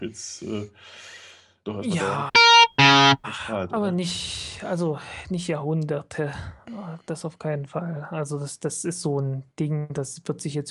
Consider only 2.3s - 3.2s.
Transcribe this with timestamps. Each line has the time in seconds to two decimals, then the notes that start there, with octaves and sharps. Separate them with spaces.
2.35 A#4
2.79 C#3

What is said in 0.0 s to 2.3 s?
jetzt äh, dauernd Ja,